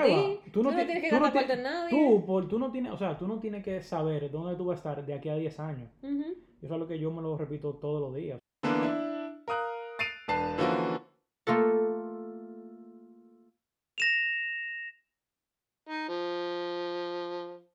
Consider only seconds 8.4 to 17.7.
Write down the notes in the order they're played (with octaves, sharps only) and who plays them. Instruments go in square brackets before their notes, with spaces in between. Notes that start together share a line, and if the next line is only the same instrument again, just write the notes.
[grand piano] D3 E3 A#3 B3 D4
D4 E4
A#4 F5 D#6 F#6
A6 C7 D7 D#7 F7
E1 D4 B4 A5 C7
D3 E3 F3 A#3 C#4 F#4
[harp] A3 A#3 F4 A4
[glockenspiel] A#6 E7 F7
[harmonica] D#4
F3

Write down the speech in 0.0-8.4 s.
de ti. Tú no, ti- tienes que tú no en nadie. Tú, por, tú no tienes, o sea, tú no tienes que saber dónde tú vas a estar de aquí a 10 años. Ujú. Eso es lo que yo me lo repito todos los días.